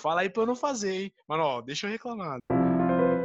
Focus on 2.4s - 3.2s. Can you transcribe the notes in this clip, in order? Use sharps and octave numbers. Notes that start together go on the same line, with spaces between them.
C2 C3 F3 E4
F4
C5
B4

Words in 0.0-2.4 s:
fala aí para eu não fazer, hein? Mano, ó, deixa eu reclamar.